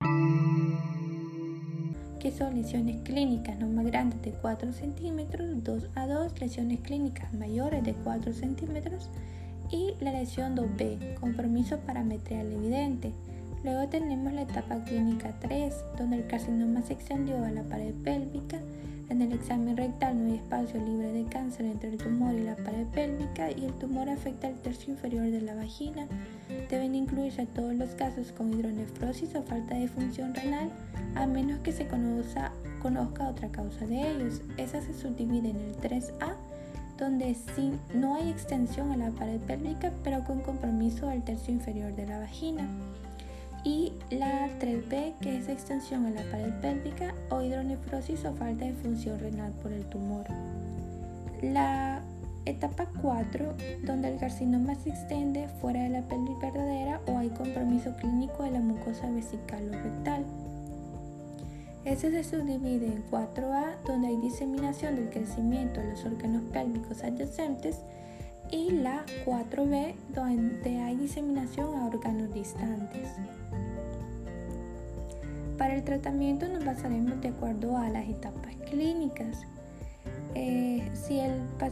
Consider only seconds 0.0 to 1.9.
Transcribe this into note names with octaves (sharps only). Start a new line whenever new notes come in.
D3 E3 E4